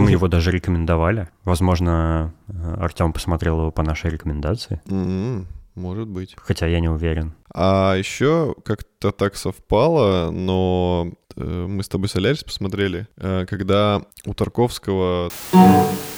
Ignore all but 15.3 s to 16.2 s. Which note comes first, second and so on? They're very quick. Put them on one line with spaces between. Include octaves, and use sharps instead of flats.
F#3 B2 G2 D3